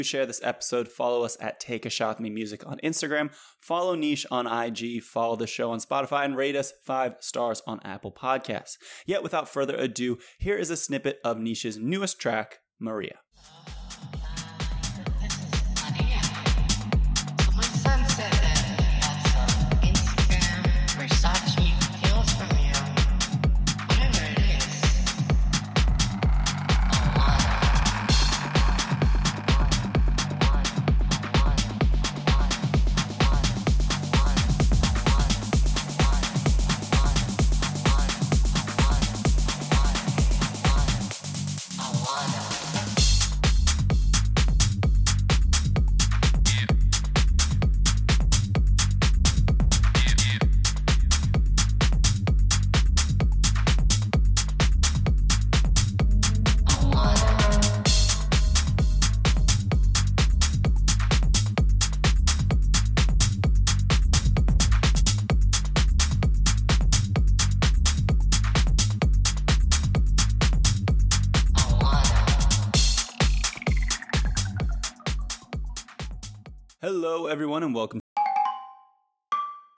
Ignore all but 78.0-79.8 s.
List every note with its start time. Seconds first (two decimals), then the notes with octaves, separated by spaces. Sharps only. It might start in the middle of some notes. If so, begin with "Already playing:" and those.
78.17 G#5
78.26 G5
78.36 G#5
78.45 C6
79.32 D6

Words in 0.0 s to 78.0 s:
share this episode. Follow us at Take a Shot with Me Music on Instagram. Follow Nish on IG. Follow the show on Spotify and rate us five stars on Apple Podcasts. Yet without further ado, here is a snippet of Nish's newest track, Maria. Welcome